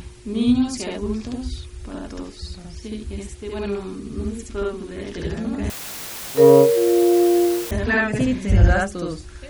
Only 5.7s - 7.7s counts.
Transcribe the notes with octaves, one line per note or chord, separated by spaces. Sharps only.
C#3 A#4 C#5
F4